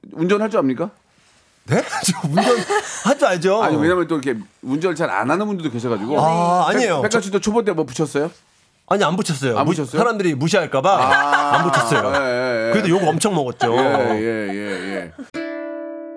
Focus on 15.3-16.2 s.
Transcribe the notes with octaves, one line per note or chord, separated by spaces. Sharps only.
D4 E4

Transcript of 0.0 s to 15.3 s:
운전할 줄 압니까? 네? 저 운전 할 줄 알죠? 아니 왜냐면 또 이렇게 운전을 잘 안 하는 분들도 계셔가지고. 아, 아니에요. 백가 씨도 초보 때 뭐 붙였어요? 아니 안 붙였어요. 안 무- 붙였어요? 사람들이 무시할까봐 안 붙였어요. 예, 예, 예. 그래도 욕 엄청 먹었죠. 예, 예, 예, 예.